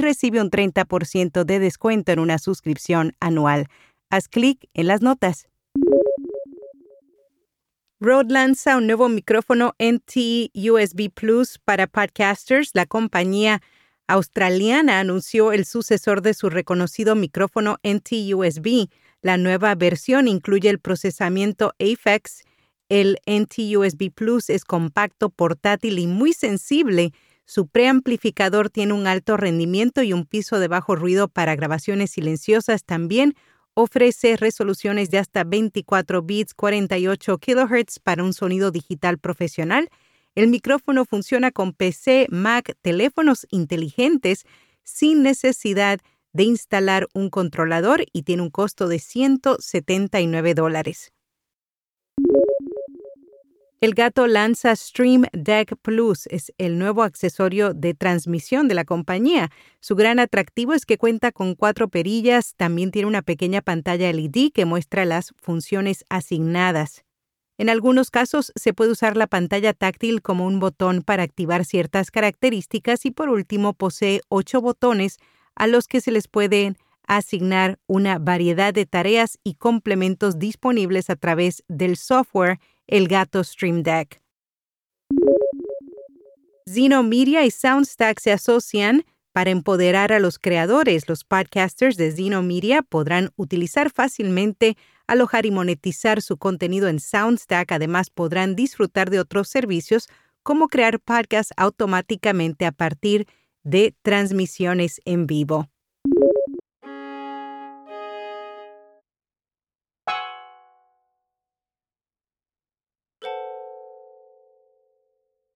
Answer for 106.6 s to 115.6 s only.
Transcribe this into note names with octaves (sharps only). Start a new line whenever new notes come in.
C#4 G#4
G#4 D#5
F#5 G#5 C6 C#6 E6
A4 B4 C5 F#5 A5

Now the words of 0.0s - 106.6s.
recibe un 30% de descuento en una suscripción anual. Haz clic en las notas. Rode lanza un nuevo micrófono NT USB Plus para podcasters. La compañía australiana anunció el sucesor de su reconocido micrófono NT USB. La nueva versión incluye el procesamiento AFEX. El NT USB Plus es compacto, portátil y muy sensible. Su preamplificador tiene un alto rendimiento y un piso de bajo ruido para grabaciones silenciosas. También ofrece resoluciones de hasta 24 bits 48 kHz para un sonido digital profesional. El micrófono funciona con PC, Mac, teléfonos inteligentes sin necesidad de de instalar un controlador y tiene un costo de 179 dólares. El gato lanza Stream Deck Plus, es el nuevo accesorio de transmisión de la compañía. Su gran atractivo es que cuenta con cuatro perillas, también tiene una pequeña pantalla LED que muestra las funciones asignadas. En algunos casos se puede usar la pantalla táctil como un botón para activar ciertas características y por último posee ocho botones a los que se les pueden asignar una variedad de tareas y complementos disponibles a través del software El Gato Stream Deck. Zeno Media y Soundstack se asocian para empoderar a los creadores. Los podcasters de Zeno Media podrán utilizar fácilmente, alojar y monetizar su contenido en Soundstack. Además, podrán disfrutar de otros servicios como crear podcasts automáticamente a partir de de transmisiones en vivo.